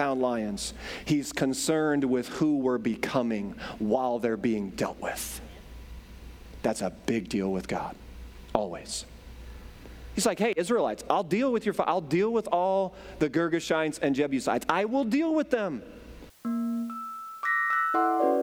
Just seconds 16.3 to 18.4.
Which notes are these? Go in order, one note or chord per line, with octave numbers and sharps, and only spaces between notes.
A#3
E6
D6 E6 F#6 A#6 B6
E6 F#6
E4 A4 D#5 F#5 C6 D6
C#4 F#4 B4 C#5 D5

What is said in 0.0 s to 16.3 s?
pound lions, He's concerned with who we're becoming while they're being dealt with. That's a big deal with God, always. He's like, hey, Israelites, I'll deal with your, I'll deal with all the Girgashites and Jebusites. I will deal with them.